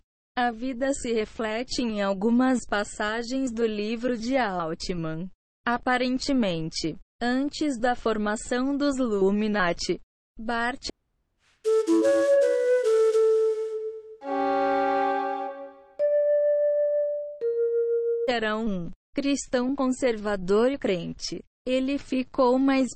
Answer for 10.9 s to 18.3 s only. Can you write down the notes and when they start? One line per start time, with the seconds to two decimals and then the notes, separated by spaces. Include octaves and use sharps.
11.65 A4
11.87 E4
12.03 C#5
12.42 B4
12.85 A4
13.13 A4
14.25 C#4 G4
15.99 D5
17.41 A#4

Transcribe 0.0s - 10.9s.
A vida se reflete em algumas passagens do livro de Altman. Aparentemente, antes da formação dos Illuminati, Bart